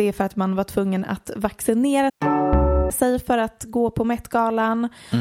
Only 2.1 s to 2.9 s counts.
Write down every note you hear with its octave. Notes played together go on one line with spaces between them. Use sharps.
D3 F#3 A4
C#2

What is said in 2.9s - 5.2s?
sig för att gå på Met-galan.